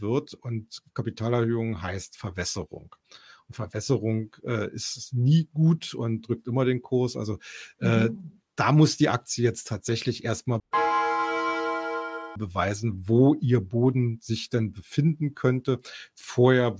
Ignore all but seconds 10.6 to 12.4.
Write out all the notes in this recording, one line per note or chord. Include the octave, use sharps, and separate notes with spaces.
E4 A#4 G#5 C6